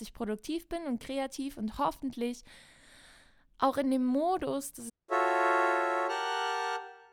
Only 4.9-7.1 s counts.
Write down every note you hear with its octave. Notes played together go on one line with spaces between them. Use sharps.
F4 F#4 A4 C#5 E5
G4 A#4 F#5 A5 F6 F#6